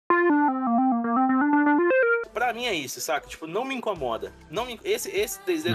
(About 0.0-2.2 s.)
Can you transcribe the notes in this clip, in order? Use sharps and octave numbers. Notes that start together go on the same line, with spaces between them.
F4
D4
C4
A#3
C4
A#3
A#3
C4
C4
D4
D4
D4
F4
C5
A#4